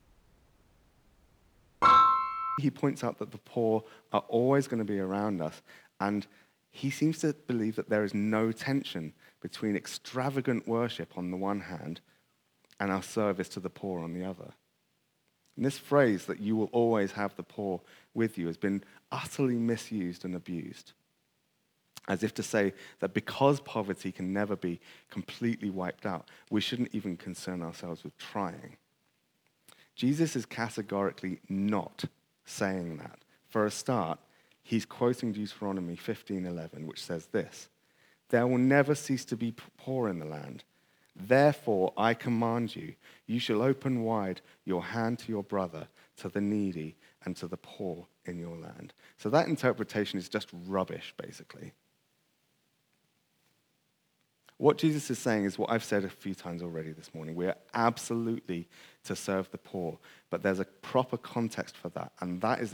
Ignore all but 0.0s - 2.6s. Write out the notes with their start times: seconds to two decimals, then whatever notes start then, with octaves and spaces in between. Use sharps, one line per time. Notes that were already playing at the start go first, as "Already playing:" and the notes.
1.82 C6 C#6 E6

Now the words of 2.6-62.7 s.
he points out that the poor are always going to be around us, and he seems to believe that there is no tension between extravagant worship on the one hand and our service to the poor on the other. And this phrase that you will always have the poor with you has been utterly misused and abused as if to say that because poverty can never be completely wiped out, we shouldn't even concern ourselves with trying. Jesus is categorically not saying that. For a start, he's quoting Deuteronomy 15:11, which says this: "There will never cease to be poor in the land. Therefore, I command you, you shall open wide your hand to your brother, to the needy, and to the poor in your land." So that interpretation is just rubbish, basically. What Jesus is saying is what I've said a few times already this morning. We are absolutely to serve the poor, but there's a proper context for that, and that is